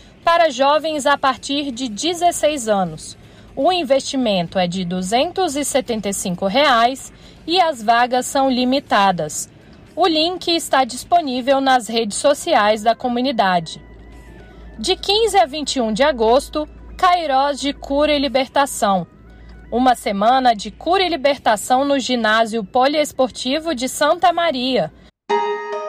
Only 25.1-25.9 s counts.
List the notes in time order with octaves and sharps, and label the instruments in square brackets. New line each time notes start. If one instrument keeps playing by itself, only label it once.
[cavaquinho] G#4 A#5
D#5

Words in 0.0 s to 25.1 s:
para jovens a partir de 16 anos. O investimento é de 275 reais e as vagas são limitadas. O link está disponível nas redes sociais da comunidade. De 15 a 21 de agosto, Cairós de Cura e Libertação. Uma semana de cura e libertação no ginásio poliesportivo de Santa Maria.